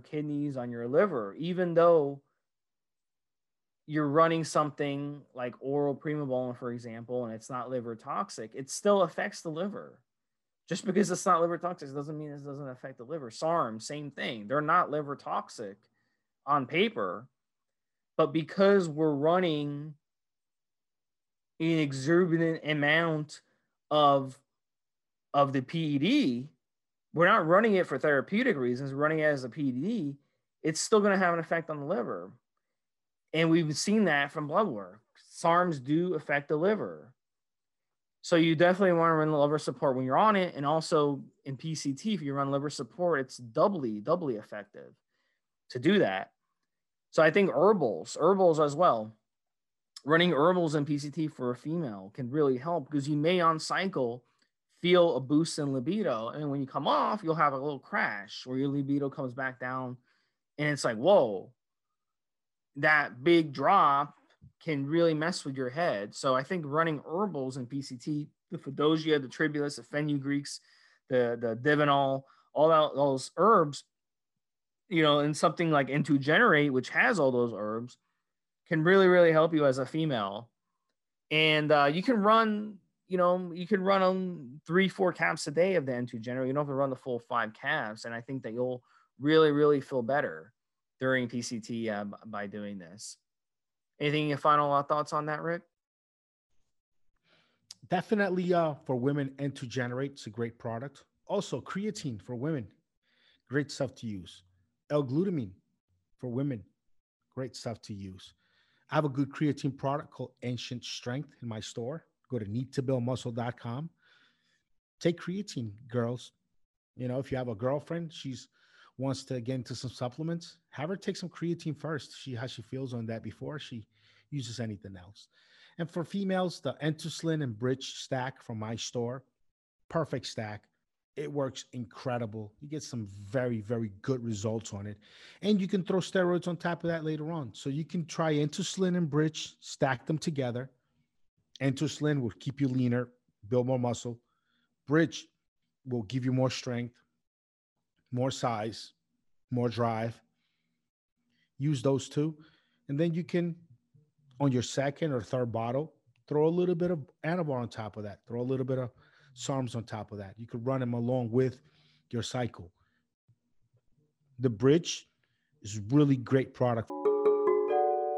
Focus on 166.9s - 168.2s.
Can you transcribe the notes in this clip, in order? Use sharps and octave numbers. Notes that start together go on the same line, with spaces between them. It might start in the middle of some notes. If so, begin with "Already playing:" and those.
Already playing: D4 F#4 C#5 G#5 B5
G#4
G#4
F#4
A4 D5 F#5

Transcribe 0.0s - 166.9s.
kidneys, on your liver, even though you're running something like oral primobolan, for example, and it's not liver toxic, it still affects the liver. Just because it's not liver toxic doesn't mean it doesn't affect the liver. SARM, same thing. They're not liver toxic on paper, but because we're running an exorbitant amount of of the PED, we're not running it for therapeutic reasons, we're running it as a PED, it's still going to have an effect on the liver. And we've seen that from blood work. SARMs do affect the liver. So you definitely want to run liver support when you're on it, and also in PCT, if you run liver support, it's doubly doubly effective to do that. So I think herbals, herbals as well, running herbals in PCT for a female can really help because you may on cycle feel a boost in libido, and when you come off, you'll have a little crash where your libido comes back down, and it's like whoa, that big drop can really mess with your head. So I think running herbals in PCT, the Fadogia, the Tribulus, the fenugreeks, the the divinol, all that, those herbs, you know, and something like N2Generate, which has all those herbs, can really really help you as a female. And uh, you can run, you know, you can run on three four caps a day of the N2Generate. You don't have to run the full five caps, and I think that you'll really really feel better during PCT uh, by doing this. Anything final uh, thoughts on that, Rick? Definitely uh, for women N2Generate. It's a great product. Also, creatine for women. Great stuff to use. L-glutamine for women. Great stuff to use. I have a good creatine product called Ancient Strength in my store. Go to needtobuildmuscle.com. Take creatine, girls. You know, if you have a girlfriend, she's wants to get into some supplements, have her take some creatine first. See how she feels on that before she uses anything else. And for females, the N2Slin and Bridge stack from my store, perfect stack. It works incredible. You get some very, very good results on it. And you can throw steroids on top of that later on. So you can try N2Slin and Bridge, stack them together. N2Slin will keep you leaner, build more muscle. Bridge will give you more strength, more size, more drive. Use those two. And then you can, on your second or third bottle, throw a little bit of Anavar on top of that. Throw a little bit of SARMs on top of that. You could run them along with your cycle. The bridge is really great product